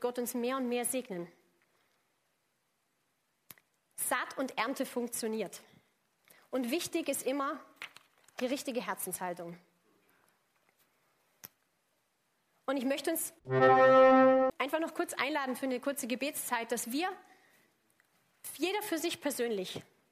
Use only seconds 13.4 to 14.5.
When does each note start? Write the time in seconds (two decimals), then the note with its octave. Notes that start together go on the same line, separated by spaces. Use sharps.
13.47 C3
13.59 C4
13.70 C4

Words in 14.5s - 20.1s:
einfach noch kurz einladen für eine kurze Gebetszeit, dass wir, jeder für sich persönlich,